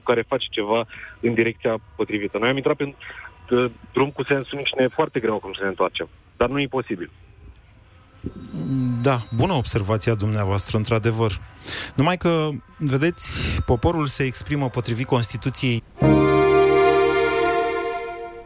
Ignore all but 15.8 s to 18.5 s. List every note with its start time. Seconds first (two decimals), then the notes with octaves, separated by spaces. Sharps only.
16.02 C#2 D#4 F4 G4 A#4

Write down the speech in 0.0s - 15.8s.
care face ceva în direcția potrivită. Noi am intrat pe uh, drum cu sens unic și ne e foarte greu acum să ne întoarcem. Dar nu e posibil. Da, bună observația dumneavoastră, într-adevăr. Numai că, vedeți, poporul se exprimă potrivit Constituției